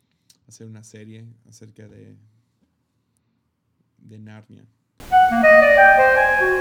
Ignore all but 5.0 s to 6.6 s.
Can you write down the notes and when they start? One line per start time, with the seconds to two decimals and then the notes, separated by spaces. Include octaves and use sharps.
5.12 F#5
5.31 A#3
5.43 D#5
5.62 D5
5.77 G5
5.98 C5
6.17 G#5
6.41 F#4